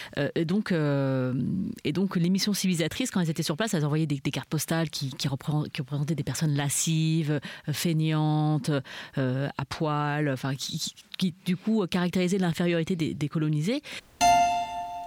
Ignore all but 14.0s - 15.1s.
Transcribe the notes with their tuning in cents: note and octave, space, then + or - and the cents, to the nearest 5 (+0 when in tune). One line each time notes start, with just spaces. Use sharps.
F5 +0 A5 +15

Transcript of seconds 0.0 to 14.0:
Euh, et donc euh, et donc les missions civilisatrices quand elles étaient sur place elles envoyaient des, cartes postales qui, qui, représentaient des personnes lascives feignantes à poil enfin qui, qui, du coup caractérisaient l'infériorité des, colonisés.